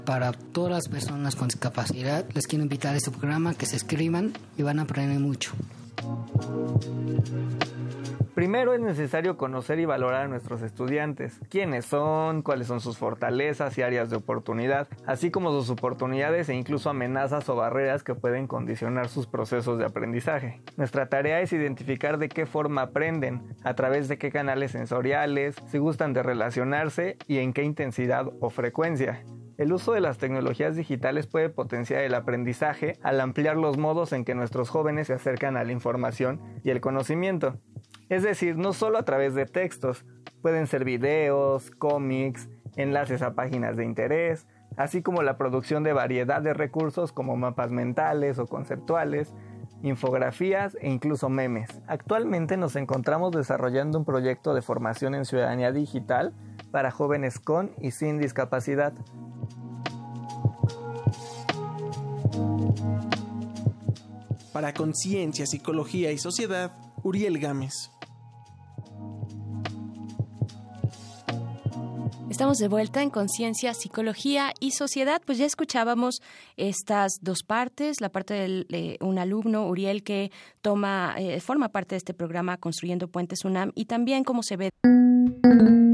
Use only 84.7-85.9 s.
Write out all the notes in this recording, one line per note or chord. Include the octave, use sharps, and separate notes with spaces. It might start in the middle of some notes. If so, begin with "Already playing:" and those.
B3
B3
A#3
A3
A#3